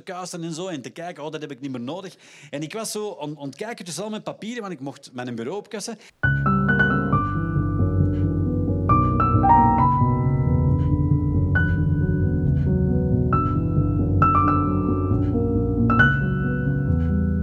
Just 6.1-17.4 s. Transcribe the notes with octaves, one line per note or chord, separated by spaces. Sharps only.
C#2 F#6
G3 E6
A#3 F#6
F#6
C#3 E6
G1 D6
E3
G1
F#2
G1
E3
B3
F#2
B1 D6
A#3
E6
B1
G5
A#5
A#2
F#1 B5
B2
F#1
E2
G1
D3
G1
F#2
E1 F#6
D3
F#3
E2
C#2
F#3
B3
B2
G1 E6
E3
G1
F#2
G1 E6
D6
D3 E6
F#3
F#2
A#1
A#3
A#1
A#2
E6
C#2 F#6
F#3
B3
C#3
E2
G3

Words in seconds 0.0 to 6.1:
kasten en zo. En te kijken, oh, dat heb ik niet meer nodig. En ik was zo aan het al mijn papieren, want ik mocht mijn bureau opkussen.